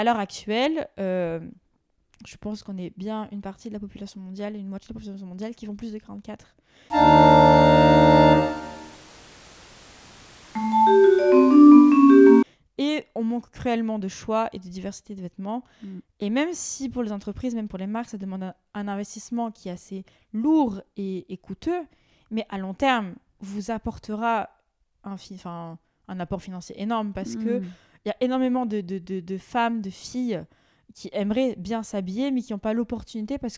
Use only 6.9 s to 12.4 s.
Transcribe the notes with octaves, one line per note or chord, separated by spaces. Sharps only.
D#2 D4 D#4 F5 A5 A#5
A3
A5
G4
F#4
D5
C4
D4
B3
C#4
G4
A#3